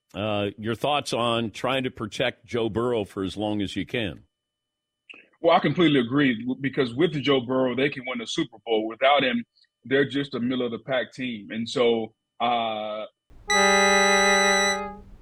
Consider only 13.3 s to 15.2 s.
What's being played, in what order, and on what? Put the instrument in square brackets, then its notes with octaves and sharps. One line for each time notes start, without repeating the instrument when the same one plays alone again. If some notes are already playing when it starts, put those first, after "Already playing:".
[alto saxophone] G3 [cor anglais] G#4 [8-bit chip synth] B6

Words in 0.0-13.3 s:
Uh, your thoughts on trying to protect Joe Burrow for as long as you can? Well, I completely agree because with Joe Burrow, they can win the Super Bowl. Without him, they're just a middle of the pack team. And so uh,